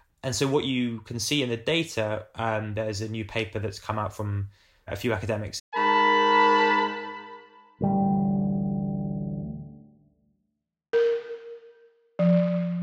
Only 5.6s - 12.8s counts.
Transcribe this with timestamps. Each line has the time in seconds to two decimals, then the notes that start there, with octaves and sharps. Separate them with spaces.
5.75 G#2 A#4 A5 B5
7.81 A1 D2 G3
10.93 A#4
12.19 F3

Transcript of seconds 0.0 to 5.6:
And so, what you can see in the data, um, there's a new paper that's come out from a few academics.